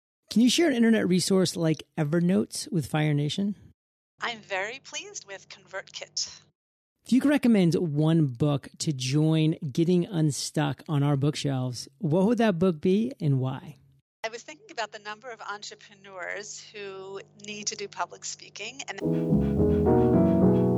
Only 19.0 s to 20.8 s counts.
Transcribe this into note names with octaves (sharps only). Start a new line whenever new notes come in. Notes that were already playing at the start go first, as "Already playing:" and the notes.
E3 B3 D#4 G#4
C#2 C#3 E3
E2 D#3 G#3
B2 A#3 D#4 F#4 A#4
F#2 E3 A#3 E4
B2 F#3 B3 E4 G#4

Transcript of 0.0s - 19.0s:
Can you share an internet resource like Evernote with Fire Nation? I'm very pleased with ConvertKit. If you could recommend one book to join Getting Unstuck on our bookshelves, what would that book be and why? I was thinking about the number of entrepreneurs who need to do public speaking and